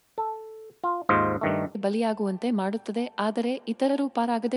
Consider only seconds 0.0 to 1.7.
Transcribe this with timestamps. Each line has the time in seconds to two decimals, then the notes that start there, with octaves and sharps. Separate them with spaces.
0.18 A4
0.84 F4
1.09 D#2 G#2 F4 C5 D#5
1.41 G2 D#3 A3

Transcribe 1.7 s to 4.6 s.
ಬಲಿಯಾಗುವಂತೆ ಮಾಡುತ್ತದೆ, ಆದರೆ ಇತರರು ಪಾರಾಗದೆ